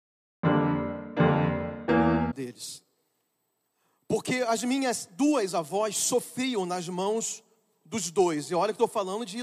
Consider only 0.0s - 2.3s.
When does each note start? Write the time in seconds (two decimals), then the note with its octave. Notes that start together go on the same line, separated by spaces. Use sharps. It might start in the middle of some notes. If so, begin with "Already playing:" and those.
0.43 F2 D3 G3 A#3 D4
1.17 F2 D3 G3 A#3 D4
1.88 E2 E3 A#3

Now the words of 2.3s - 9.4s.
deles. Porque as minhas duas avós sofriam nas mãos dos dois. E olha que estou falando de